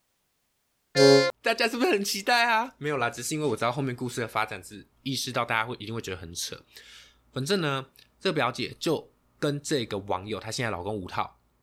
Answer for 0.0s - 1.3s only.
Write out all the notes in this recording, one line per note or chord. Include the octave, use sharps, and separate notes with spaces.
C#3 F4 C5